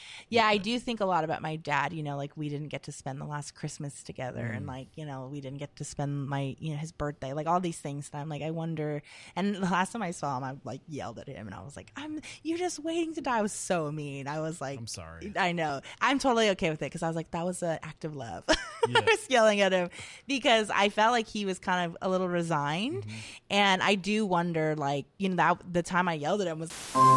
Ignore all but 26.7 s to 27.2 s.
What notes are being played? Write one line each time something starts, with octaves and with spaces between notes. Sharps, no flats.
C3 C6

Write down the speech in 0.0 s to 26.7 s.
Yeah, I do think a lot about my dad. You know, like we didn't get to spend the last Christmas together, Mm. and like you know, we didn't get to spend my you know his birthday, like all these things. And I'm like, I wonder. And the last time I saw him, I like yelled at him, and I was like, "I'm you're just waiting to die." I was so mean. I was like, I'm sorry. I know. I'm totally okay with it because I was like, that was an act of love. Yeah. I was yelling at him because I felt like he was kind of a little resigned, Mm-hmm. and I do wonder, like you know, that the time I yelled at him was